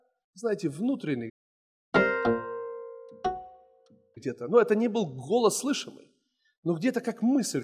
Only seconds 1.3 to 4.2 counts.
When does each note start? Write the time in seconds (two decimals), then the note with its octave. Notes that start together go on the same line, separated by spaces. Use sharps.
1.95 C3 G3 A#4 C5
2.25 A#2
3.25 F#4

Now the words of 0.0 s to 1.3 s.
знаете, внутренний